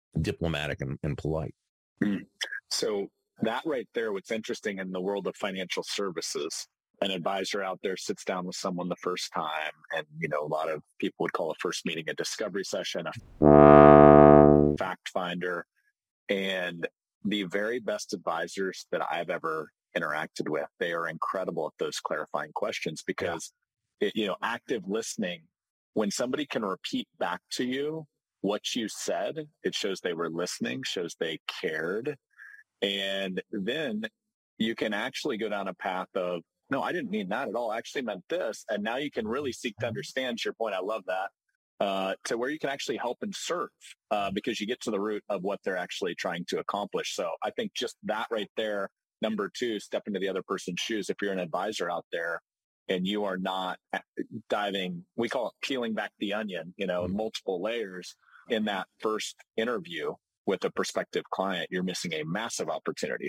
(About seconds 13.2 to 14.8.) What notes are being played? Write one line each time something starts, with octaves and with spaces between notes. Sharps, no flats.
D2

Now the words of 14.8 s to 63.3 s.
fact finder. And the very best advisors that I've ever interacted with, they are incredible at those clarifying questions because, yeah. it, you know, active listening, when somebody can repeat back to you what you said, it shows they were listening, shows they cared. And then you can actually go down a path of no, I didn't mean that at all. I actually meant this. And now you can really seek to understand to your point. I love that. Uh, to where you can actually help and serve uh, because you get to the root of what they're actually trying to accomplish. So I think just that right there, number two, step into the other person's shoes. If you're an advisor out there and you are not diving, we call it peeling back the onion, you know, mm-hmm. multiple layers in that first interview with a prospective client, you're missing a massive opportunity.